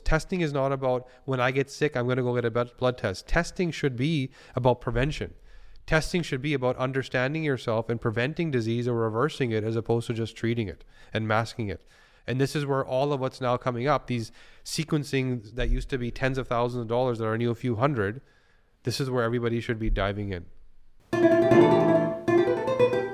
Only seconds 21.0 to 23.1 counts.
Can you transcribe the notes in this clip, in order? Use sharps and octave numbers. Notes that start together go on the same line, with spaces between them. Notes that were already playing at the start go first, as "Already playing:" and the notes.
F4
E4
F4
G4
E3 A3 D4 F4
A4
G4
F4
E4
F4
F4
G4
B4
A4
C5
B4
G4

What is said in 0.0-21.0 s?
Testing is not about when I get sick, I'm going to go get a blood test. Testing should be about prevention. Testing should be about understanding yourself and preventing disease or reversing it as opposed to just treating it and masking it. And this is where all of what's now coming up, these sequencing that used to be tens of thousands of dollars that are new a few hundred, this is where everybody should be diving in.